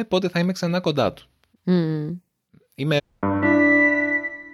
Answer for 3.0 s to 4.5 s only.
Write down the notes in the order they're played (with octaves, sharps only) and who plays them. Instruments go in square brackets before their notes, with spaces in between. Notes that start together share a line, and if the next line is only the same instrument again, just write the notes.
[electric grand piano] G2
[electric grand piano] D4 E4 [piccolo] B6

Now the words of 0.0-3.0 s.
πότε θα είμαι ξανά κοντά του. Mm. Είμαι